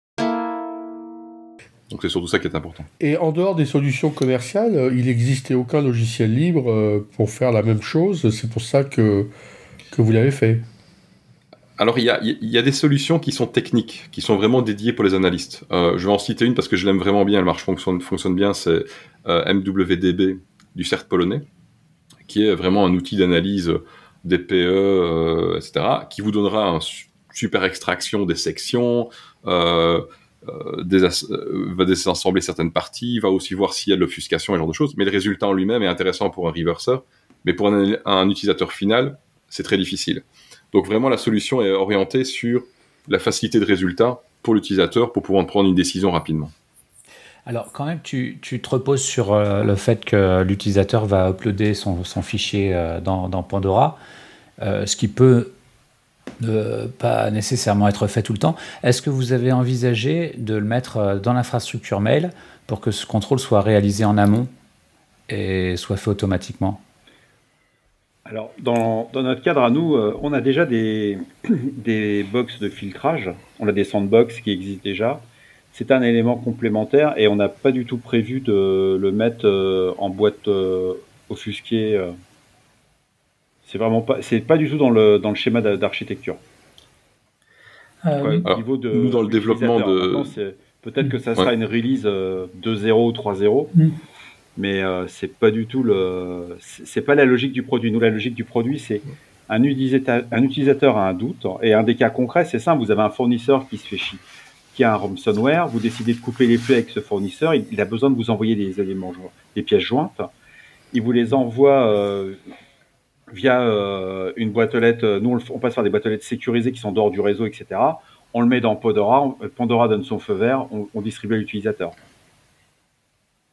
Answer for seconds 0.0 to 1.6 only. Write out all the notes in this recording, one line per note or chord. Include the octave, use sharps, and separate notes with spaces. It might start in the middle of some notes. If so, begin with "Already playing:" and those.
A#3 E4 A4